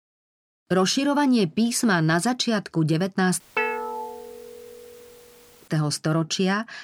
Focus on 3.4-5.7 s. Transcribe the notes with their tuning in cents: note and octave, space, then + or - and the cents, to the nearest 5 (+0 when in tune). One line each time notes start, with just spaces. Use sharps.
B3 -40 A4 -15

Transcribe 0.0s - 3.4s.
Rozširovanie písma na začiatku 19.